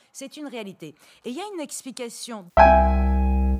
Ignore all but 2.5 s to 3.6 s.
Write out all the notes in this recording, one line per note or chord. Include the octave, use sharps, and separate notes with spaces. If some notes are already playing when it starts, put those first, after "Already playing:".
C2 E5 G5 G#5